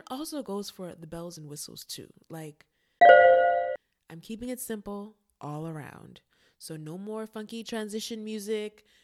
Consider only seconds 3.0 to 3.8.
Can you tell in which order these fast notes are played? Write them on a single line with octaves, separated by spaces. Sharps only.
F5 D5 C5